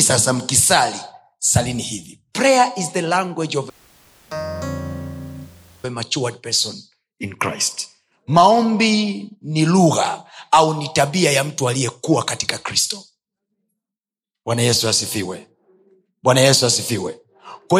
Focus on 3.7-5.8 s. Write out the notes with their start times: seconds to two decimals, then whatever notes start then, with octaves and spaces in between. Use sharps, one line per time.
4.32 F2 D#3 G3
4.62 D3 C4 C#4